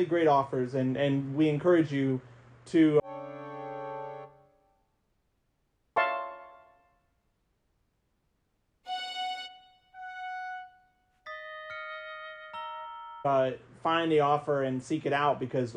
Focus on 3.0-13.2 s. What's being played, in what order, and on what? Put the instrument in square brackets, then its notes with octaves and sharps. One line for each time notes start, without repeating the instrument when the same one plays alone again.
[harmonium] C#3 D4 A4 C#5 G5
[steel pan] C#5 E5 F5 A5 C6 C#6
[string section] F#5
[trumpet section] F#5
[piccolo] D#5 [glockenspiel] D#6 A6 B6
[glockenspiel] F6 C#7
A#5 E6 G7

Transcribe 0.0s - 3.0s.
great offers, and, and we encourage you to